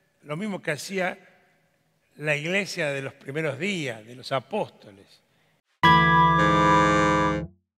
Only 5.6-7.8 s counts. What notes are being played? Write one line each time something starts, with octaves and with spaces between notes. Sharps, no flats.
D2 E3 B5 D6 G#6
G#2